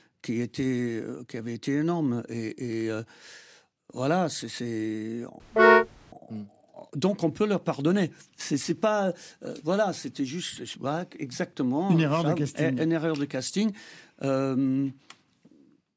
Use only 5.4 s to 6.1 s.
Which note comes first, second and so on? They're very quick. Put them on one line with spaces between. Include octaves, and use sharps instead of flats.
A3 F#4 A#4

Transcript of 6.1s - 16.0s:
mm. donc on peut leur pardonner. C'est c'est pas euh, voilà c'était juste voilà, exactement une erreur ça, de casting une erreur de casting. Bon